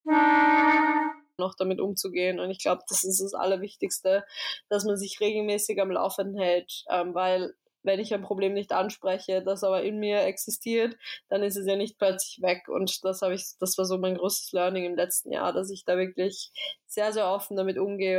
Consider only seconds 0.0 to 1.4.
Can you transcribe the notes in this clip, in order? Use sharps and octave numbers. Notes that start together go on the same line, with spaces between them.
D4 D#4